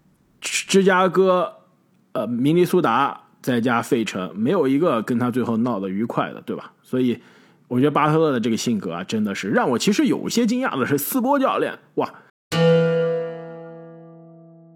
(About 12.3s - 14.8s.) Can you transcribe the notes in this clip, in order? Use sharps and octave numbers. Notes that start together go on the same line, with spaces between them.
E3 A#3